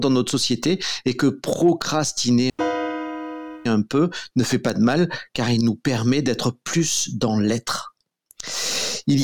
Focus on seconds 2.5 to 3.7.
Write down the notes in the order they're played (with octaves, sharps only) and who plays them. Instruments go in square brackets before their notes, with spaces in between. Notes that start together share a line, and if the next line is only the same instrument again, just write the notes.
[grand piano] D#4 B4 F5